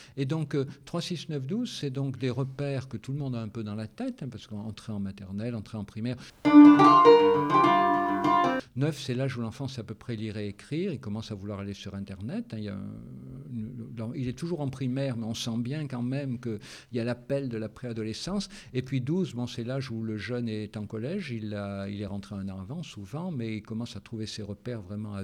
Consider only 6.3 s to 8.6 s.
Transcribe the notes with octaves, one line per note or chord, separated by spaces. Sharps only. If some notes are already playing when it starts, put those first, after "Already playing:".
G2 D4
G2 D4
D3 G4
F4
F3
G2 A#4
G2
D3
F3 G4
G3 F4
G2
G3
G2
G3 F4
C4